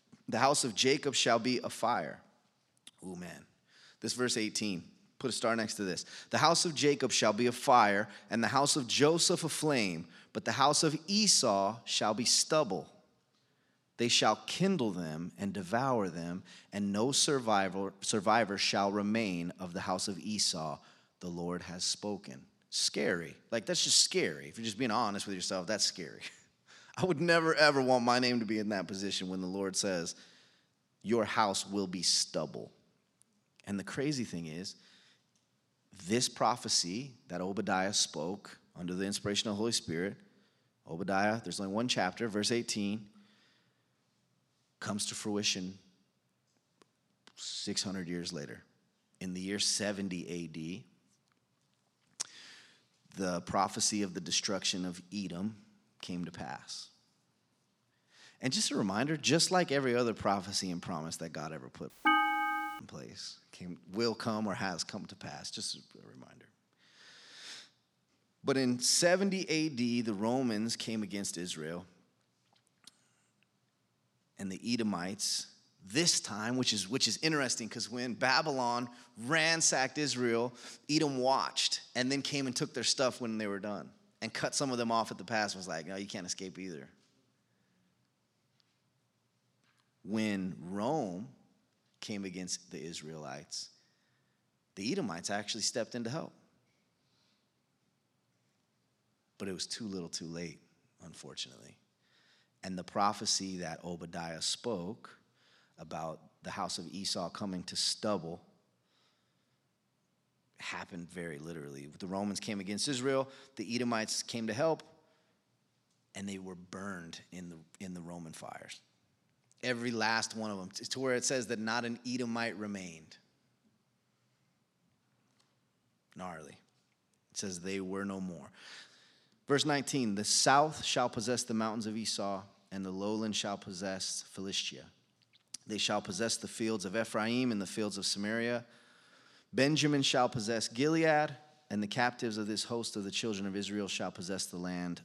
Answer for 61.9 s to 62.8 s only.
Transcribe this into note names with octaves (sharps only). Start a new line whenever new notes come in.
D#4 G#5 D#6 G6 C#7 F#7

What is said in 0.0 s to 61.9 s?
The house of Jacob shall be a fire. Oh, man. This verse 18, put a star next to this. The house of Jacob shall be a fire, and the house of Joseph a flame, but the house of Esau shall be stubble. They shall kindle them and devour them, and no survivor, survivor shall remain of the house of Esau. The Lord has spoken. Scary. Like, that's just scary. If you're just being honest with yourself, that's scary. I would never, ever want my name to be in that position when the Lord says, Your house will be stubble. And the crazy thing is, this prophecy that Obadiah spoke under the inspiration of the Holy Spirit, Obadiah, there's only one chapter, verse 18, comes to fruition 600 years later. In the year 70 AD, the prophecy of the destruction of Edom came to pass. And just a reminder, just like every other prophecy and promise that God ever put